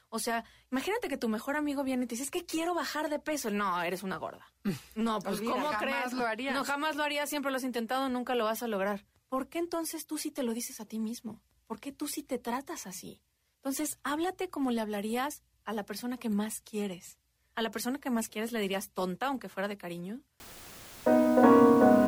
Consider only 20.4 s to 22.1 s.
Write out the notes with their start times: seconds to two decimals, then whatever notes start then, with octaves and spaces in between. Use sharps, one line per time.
21.06 B3 D#4
21.37 B3
21.43 A#3 C#4
21.81 G#3 B3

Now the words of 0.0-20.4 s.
O sea, imagínate que tu mejor amigo viene y te dice, es que quiero bajar de peso. No, eres una gorda. No, pues Olvida, ¿cómo jamás crees? lo harías. No, jamás lo harías, siempre lo has intentado, nunca lo vas a lograr. ¿Por qué entonces tú sí te lo dices a ti mismo? ¿Por qué tú sí te tratas así? Entonces, háblate como le hablarías a la persona que más quieres. A la persona que más quieres le dirías tonta, aunque fuera de cariño.